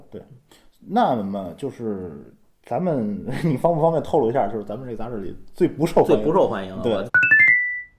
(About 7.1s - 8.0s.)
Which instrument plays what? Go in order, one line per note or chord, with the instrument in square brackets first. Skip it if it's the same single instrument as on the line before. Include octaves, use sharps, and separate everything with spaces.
[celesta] F#6
E7
A6
C7
B6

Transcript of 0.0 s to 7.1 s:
对，那么就是咱们，你方不方便透露一下，就是咱们这个杂志里最不受最不受欢迎的？